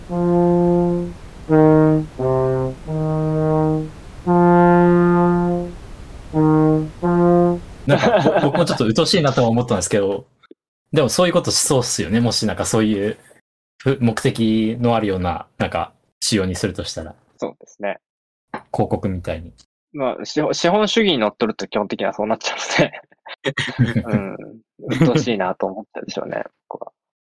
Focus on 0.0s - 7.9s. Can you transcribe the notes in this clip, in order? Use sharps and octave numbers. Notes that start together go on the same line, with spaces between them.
F3
D#3
C3
D#3
F3
D#3
F3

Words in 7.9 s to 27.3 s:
なんか、ぼ 僕もちょっと鬱陶しいなとは思ったんですけど、でもそういうことしそうっすよね。もしなんかそういうふ目的のあるような、なんか、仕様にするとしたら、そうですね。広告みたいに。まあ、資本資本主義に乗っ取ると基本的にはそうなっちゃうので、 うん。鬱陶しいなと思ったでしょうね、僕は。